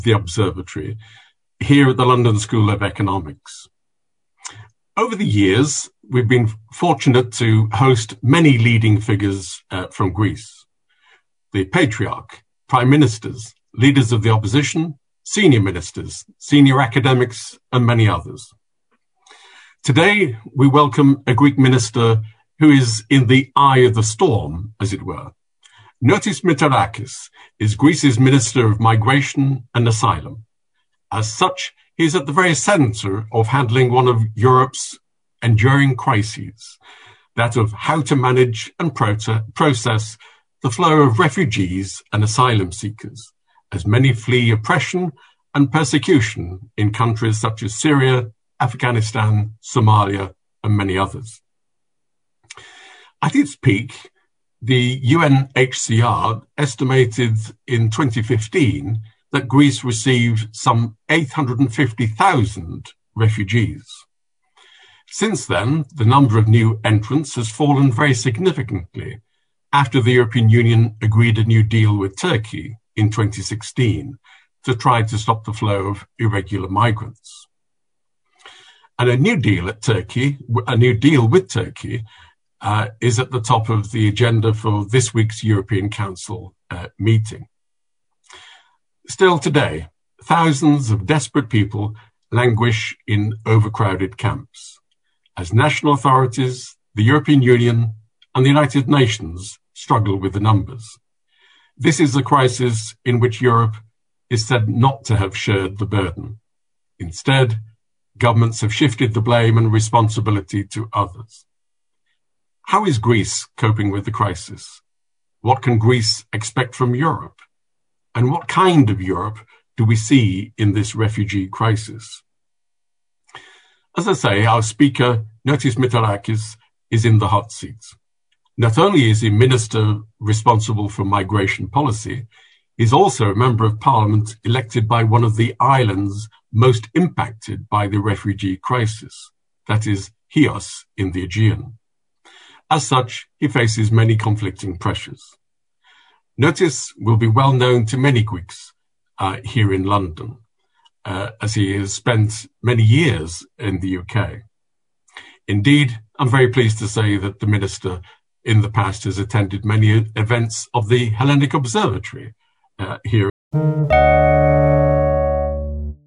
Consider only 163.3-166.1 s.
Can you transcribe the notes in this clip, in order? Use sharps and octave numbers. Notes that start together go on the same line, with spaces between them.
D3 D#3
D2 D3 C#5 D#5 F#5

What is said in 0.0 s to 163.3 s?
the Observatory here at the London School of Economics. Over the years, we've been fortunate to host many leading figures uh, from Greece. The Patriarch, Prime Ministers, leaders of the opposition, senior ministers, senior academics, and many others. Today, we welcome a Greek minister who is in the eye of the storm, as it were. Notis Mitarakis is Greece's Minister of Migration and Asylum. As such, he is at the very center of handling one of Europe's enduring crises, that of how to manage and process the flow of refugees and asylum seekers, as many flee oppression and persecution in countries such as Syria, Afghanistan, Somalia, and many others. At its peak, the UNHCR estimated in 2015 that Greece received some 850,000 refugees. Since then, the number of new entrants has fallen very significantly after the European Union agreed a new deal with Turkey in 2016 to try to stop the flow of irregular migrants. And a new deal at Turkey, a new deal with Turkey, uh, is at the top of the agenda for this week's European Council uh, meeting. Still today, thousands of desperate people languish in overcrowded camps as national authorities, the European Union, and the United Nations struggle with the numbers. This is a crisis in which Europe is said not to have shared the burden. Instead, governments have shifted the blame and responsibility to others. How is Greece coping with the crisis? What can Greece expect from Europe? And what kind of Europe do we see in this refugee crisis? As I say, our speaker, Notis Mitarakis, is in the hot seat. Not only is he minister responsible for migration policy, he's also a member of parliament elected by one of the islands most impacted by the refugee crisis, that is, Chios in the Aegean. As such, he faces many conflicting pressures. Notis will be well known to many Greeks uh, here in London, uh, as he has spent many years in the UK. Indeed, I'm very pleased to say that the minister in the past has attended many events of the Hellenic Observatory uh, here